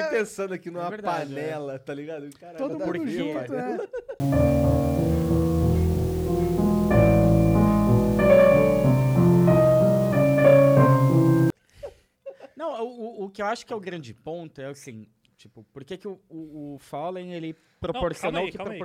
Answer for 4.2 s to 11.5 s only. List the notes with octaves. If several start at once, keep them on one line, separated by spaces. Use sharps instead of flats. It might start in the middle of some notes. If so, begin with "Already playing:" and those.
Already playing: C#3
D#2 D5
D#2
E2
E2
E1
E1
F3
G#3
A1 D5
A1
G#3
B2
F#3 D5
C#5
D5
D3
C3
F2
C2 D#5
G3
C#3 D5
D5
C#3 C#5
C3 C5
E3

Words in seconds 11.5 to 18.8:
é. Não, o, o- o que eu acho que é o grande ponto é assim, tipo, por que, que o, o, o Fallen ele proporcionou Não, o que calma aí, calma